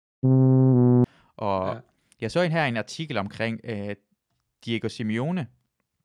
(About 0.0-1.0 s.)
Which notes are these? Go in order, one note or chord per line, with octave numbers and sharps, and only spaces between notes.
C3
B2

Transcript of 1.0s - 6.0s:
Og Ja. jeg så en her en artikel omkring øh, Diego Simeone,